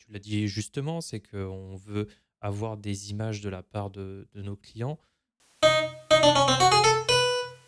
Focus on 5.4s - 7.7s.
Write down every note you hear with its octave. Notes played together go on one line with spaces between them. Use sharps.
D#4
D#4
D4
C#4
C4
F#4
G#4
A4
B4